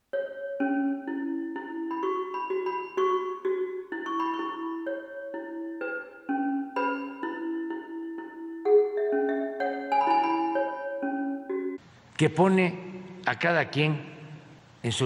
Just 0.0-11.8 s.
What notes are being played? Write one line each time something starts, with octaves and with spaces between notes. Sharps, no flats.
C#5
C#4
E4
E4
B5
F#4 C#6
B5
F#4
B5
F#4 C#6
F#4
E4
C#6
B5
C#6
E4
C#5
E4
B4
C#4
B4 B5
E4
E4
E4
G#4 F#5
E5
C#4
E5
C#5 F#5
G#5
B5
E4 G#5
B5
C#5
C#4
F#4